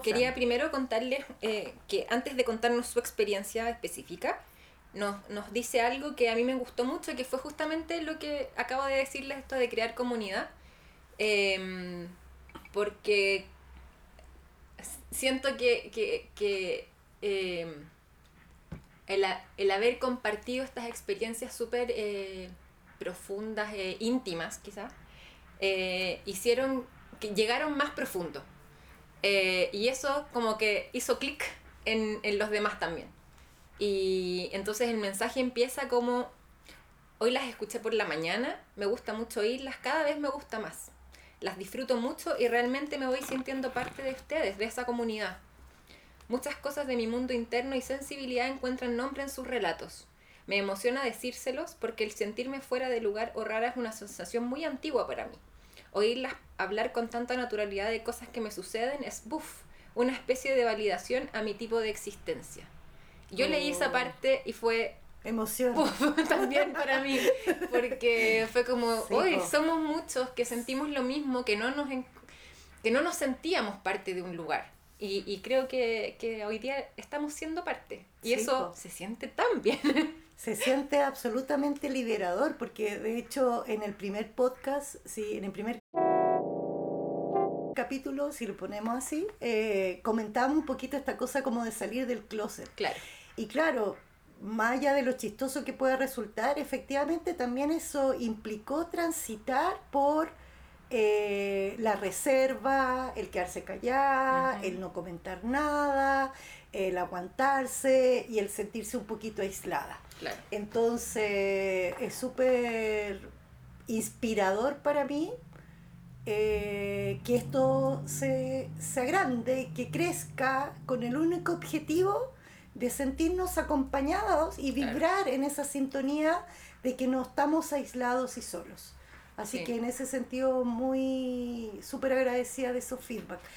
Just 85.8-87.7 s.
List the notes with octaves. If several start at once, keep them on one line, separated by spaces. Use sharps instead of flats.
F2 C#3 E3 G3 A#3 E4 F#4
F4 G4